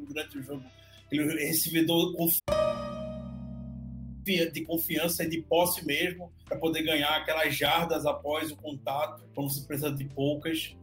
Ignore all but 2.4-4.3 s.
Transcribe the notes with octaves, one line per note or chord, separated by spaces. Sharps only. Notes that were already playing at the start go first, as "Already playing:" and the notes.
C2 F#3 A#3 D5 D#5